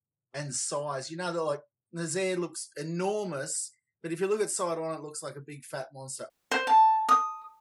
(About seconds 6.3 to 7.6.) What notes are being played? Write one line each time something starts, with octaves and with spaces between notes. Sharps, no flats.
C5
A5
D#6